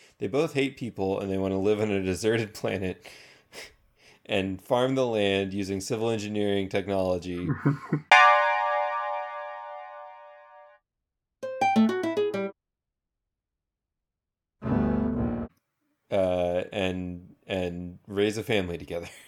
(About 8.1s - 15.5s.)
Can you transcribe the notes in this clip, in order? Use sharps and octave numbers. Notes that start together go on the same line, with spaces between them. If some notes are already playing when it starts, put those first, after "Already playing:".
D5 F#5 G#5 A#5 C6 D6
C5
G5
A3
F#4
E4
G#4
G3
G1 D2 A3 B3
A#1 D#2